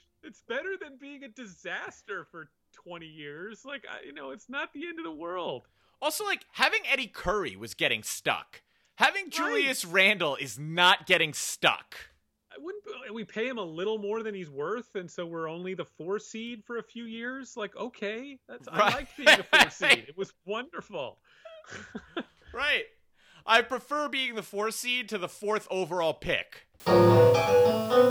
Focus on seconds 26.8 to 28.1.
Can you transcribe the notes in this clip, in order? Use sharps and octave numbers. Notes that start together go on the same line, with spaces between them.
A1 D#3 F3 F#3 A#4 C#5
G2 C3 D#3
E5 G5 G#5 C#6 D6
G2 G#5
A3
B3 C4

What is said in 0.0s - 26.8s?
it's better than being a disaster for 20 years. Like, I, you know, it's not the end of the world. Also, like having Eddie Curry was getting stuck. Having Julius Randle is not getting stuck. I wouldn't we pay him a little more than he's worth, and so we're only the four seed for a few years. Like, okay, that's Right. I liked being the four seed. It was wonderful. Right. I prefer being the four seed to the fourth overall pick.